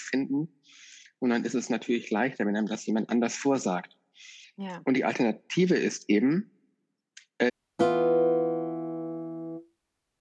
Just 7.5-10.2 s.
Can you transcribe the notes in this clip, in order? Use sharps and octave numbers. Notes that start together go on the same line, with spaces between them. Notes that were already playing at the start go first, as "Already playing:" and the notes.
E3 B3 F4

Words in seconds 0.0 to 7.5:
finden. Und dann ist es natürlich leichter, wenn einem das jemand anders vorsagt. Ja. Und die Alternative ist eben, äh,